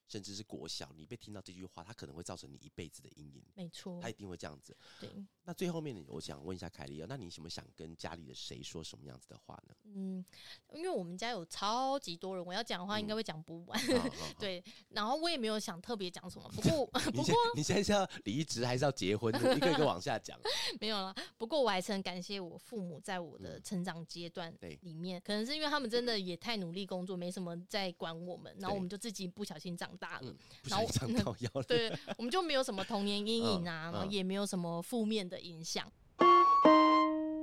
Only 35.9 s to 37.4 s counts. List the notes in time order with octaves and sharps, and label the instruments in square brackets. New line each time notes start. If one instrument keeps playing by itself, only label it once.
[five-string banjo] F4 [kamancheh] C#6
[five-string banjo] D#4 [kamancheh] C6